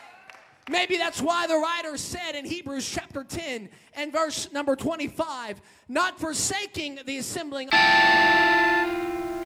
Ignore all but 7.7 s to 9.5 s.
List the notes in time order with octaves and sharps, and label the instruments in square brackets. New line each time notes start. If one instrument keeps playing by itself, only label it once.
[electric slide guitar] E4 F4 G5 [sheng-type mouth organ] A5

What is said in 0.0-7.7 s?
Maybe that's why the writer said in Hebrews chapter 10 and verse number 25, not forsaking the assembling